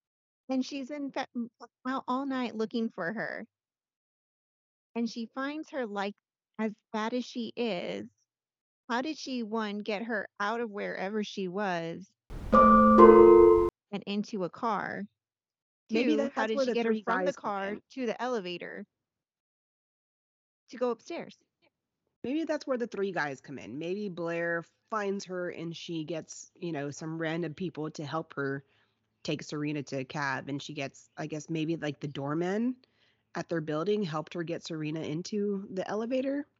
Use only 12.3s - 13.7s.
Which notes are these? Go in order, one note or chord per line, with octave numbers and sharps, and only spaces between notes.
A3 C5 D6
F4 A4 A#4 C6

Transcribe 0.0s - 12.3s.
and she's in fa- out all night looking for her and she finds her like as bad as she is, how did she one get her out of wherever she was